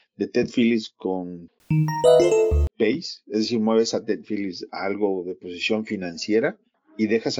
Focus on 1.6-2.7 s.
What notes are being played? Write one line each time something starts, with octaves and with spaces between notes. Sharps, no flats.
D#3
A#5
B4 D#5 E5 F#5
F4 A4 C5
A4
D2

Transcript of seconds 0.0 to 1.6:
de Ted Phillips con